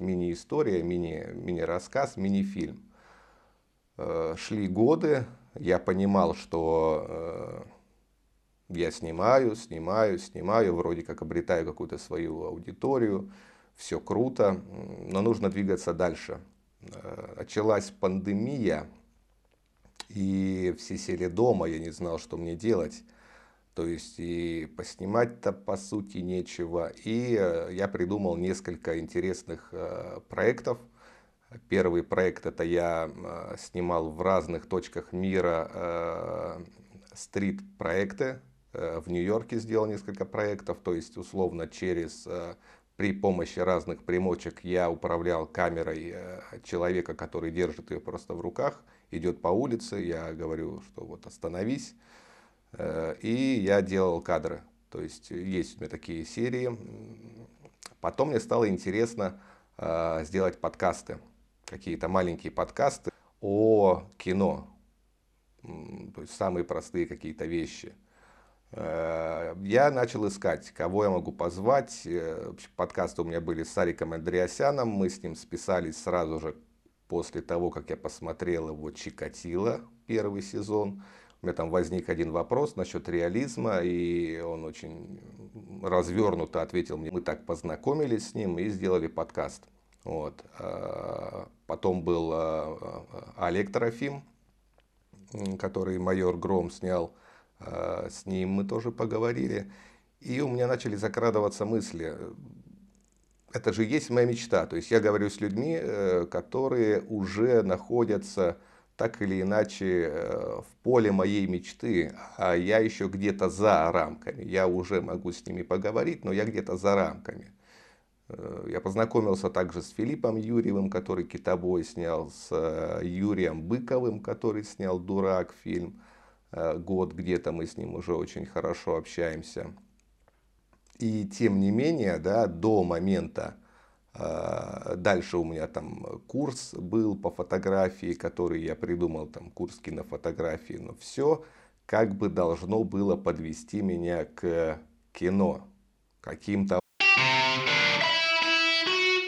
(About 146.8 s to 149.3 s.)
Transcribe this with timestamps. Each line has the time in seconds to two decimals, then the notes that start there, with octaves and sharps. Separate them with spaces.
147.01 G4
147.18 C3
147.67 D#3 D4
148.01 E5 B5
148.43 E4
148.87 F#4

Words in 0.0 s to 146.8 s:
мини-история, мини, мини-рассказ, мини-фильм. Э, шли годы, я понимал, что я снимаю, снимаю, снимаю, вроде как обретаю какую-то свою аудиторию, все круто, но нужно двигаться дальше. Э, началась пандемия, и все сели дома, я не знал, что мне делать. То есть и поснимать-то по сути нечего. И э, я придумал несколько интересных э, проектов– Первый проект это я снимал в разных точках мира стрит-проекты. В Нью-Йорке сделал несколько проектов, то есть условно через при помощи разных примочек я управлял камерой человека, который держит ее просто в руках, идет по улице, я говорю, что вот остановись, и я делал кадры. То есть есть у меня такие серии. Потом мне стало интересно сделать подкасты какие-то маленькие подкасты о кино. То есть самые простые какие-то вещи. Э, я начал искать, кого я могу позвать. Э, подкасты у меня были с Сариком Андреасяном. Мы с ним списались сразу же после того, как я посмотрел его «Чикатило» первый сезон. У меня там возник один вопрос насчет реализма, и он очень развернуто ответил мне. Мы так познакомились с ним и сделали подкаст. Вот. А, потом был а, Олег Трофим, который майор Гром снял. С ним мы тоже поговорили. И у меня начали закрадываться мысли. Это же есть моя мечта. То есть я говорю с людьми, э, которые уже находятся так или иначе э, в поле моей мечты, а я еще где-то за рамками. Я уже могу с ними поговорить, но я где-то за рамками. Э, я познакомился также с Филиппом Юрьевым, который «Китобой» снял, с э, Юрием Быковым, который снял «Дурак» фильм. Э, год где-то мы с ним уже очень хорошо общаемся. И тем не менее, да, до момента, дальше у меня там курс был по фотографии, который я придумал, там курс кинофотографии, но все как бы должно было подвести меня к кино каким-то